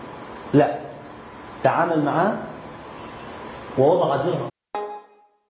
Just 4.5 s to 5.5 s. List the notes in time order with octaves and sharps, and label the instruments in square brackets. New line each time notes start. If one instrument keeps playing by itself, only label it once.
[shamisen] G#3